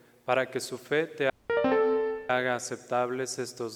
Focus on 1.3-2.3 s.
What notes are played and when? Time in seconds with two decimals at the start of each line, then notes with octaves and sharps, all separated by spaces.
1.50 A#4
1.57 D5
1.64 C4
1.72 A4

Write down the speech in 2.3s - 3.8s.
haga aceptables estos